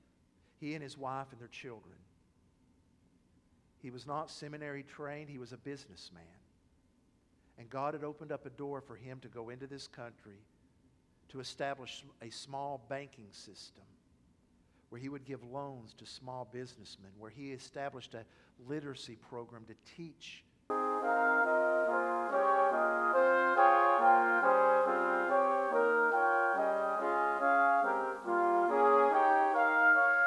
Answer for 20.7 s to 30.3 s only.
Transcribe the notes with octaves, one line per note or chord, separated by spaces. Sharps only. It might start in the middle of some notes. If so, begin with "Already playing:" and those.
Already playing: C4 D#4 G#4
C4 D#4 A#4 F5
C4 F4 A#4 D#5
A#3 F4 G#4 C5
G#3 C#4 G4 C#5 G5
A#3 F4 G#4 D#5
C4 F4 C5
F4 G#4 C#5 G5
A#3 F4 C5 G5
G3 C#4 G#4 C5
G3 C4 F4 G#4 C5
C4 G4 C#5 G5
A#3 D#4 A#4
F4 A#4 C#5 G5
G3 C#4 G#4 D#5 G5
G#3 C#4 F4 G#4 D#5
C#4 G#4 C#5 F5
G#3 C4 G4 A#4
G3 A#3 F4
A#3 C#4 G#4 C#5
D#4 G4 C#5 G5
D#4 A#4 F5
C#5 F5